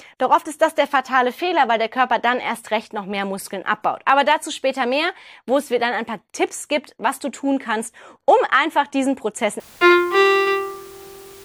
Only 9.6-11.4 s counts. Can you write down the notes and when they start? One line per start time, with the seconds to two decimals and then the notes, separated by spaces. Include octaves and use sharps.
9.81 F4
10.12 G4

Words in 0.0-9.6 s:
Doch oft ist das der fatale Fehler, weil der Körper dann erst recht noch mehr Muskeln abbaut. Aber dazu später mehr, wo es dann ein paar Tipps gibt, was du tun kannst, um einfach diesen Prozessen